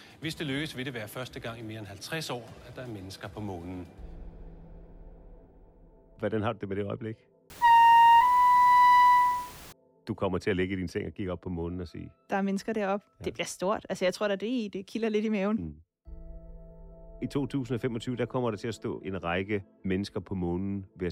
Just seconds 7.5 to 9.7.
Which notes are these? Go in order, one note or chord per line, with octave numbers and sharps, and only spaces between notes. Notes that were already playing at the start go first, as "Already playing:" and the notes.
A#5
B5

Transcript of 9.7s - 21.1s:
Du kommer til at ligge i din seng og kigge op på månen og sige... Der er mennesker deroppe. Ja. Det bliver stort. Altså, jeg tror da, det, i, det kilder lidt i maven. Mm. I 2025, der kommer der til at stå en række mennesker på månen ved at